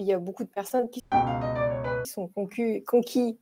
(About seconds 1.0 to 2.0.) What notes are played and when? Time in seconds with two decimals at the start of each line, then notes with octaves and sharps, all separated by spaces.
1.12 C#2 B2 G5
1.27 F5
1.41 D#5
1.55 D5
1.70 C#5
1.84 B4